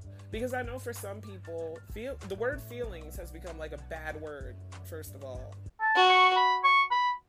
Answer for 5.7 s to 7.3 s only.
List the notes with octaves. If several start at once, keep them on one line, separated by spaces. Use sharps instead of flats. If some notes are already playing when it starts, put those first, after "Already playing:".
A5
F#4
C#6
B5
C#6
B5